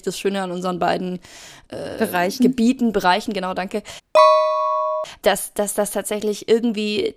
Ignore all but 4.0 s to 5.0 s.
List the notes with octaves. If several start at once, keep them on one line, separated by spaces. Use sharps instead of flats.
D#5 B5 C#6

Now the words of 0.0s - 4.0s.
das Schöne an unseren beiden äh, Bereichen. Gebieten, Bereichen, genau, danke,